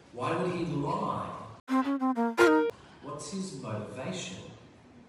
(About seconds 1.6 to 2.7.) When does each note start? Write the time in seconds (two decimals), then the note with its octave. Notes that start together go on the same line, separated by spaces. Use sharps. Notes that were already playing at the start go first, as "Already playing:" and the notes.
1.69 C4
1.85 C#4
2.00 C4
2.16 A#3
2.38 F4 A#4
2.47 D#4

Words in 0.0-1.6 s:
Why would he lie?